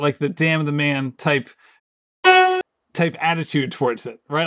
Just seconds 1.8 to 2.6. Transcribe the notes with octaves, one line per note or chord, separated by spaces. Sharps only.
F#4